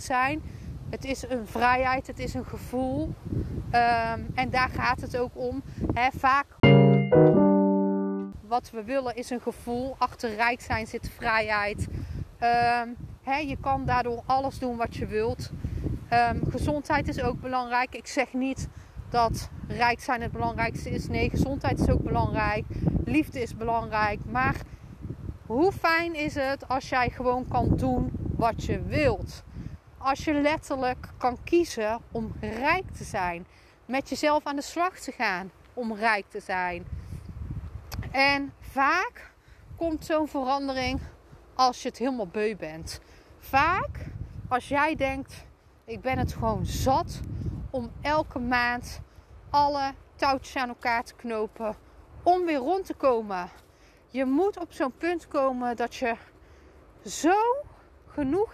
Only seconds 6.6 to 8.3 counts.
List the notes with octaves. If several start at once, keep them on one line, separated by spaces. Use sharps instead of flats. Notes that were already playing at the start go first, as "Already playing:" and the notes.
C#3 G3 A#4 C7 F7
D#3 F#4 A#4 B4 D#5
G3 D4